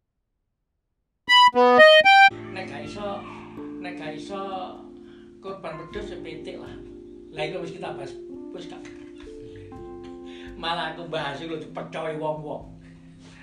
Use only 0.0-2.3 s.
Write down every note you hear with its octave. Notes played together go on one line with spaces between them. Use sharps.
B5
B3
D#5
G5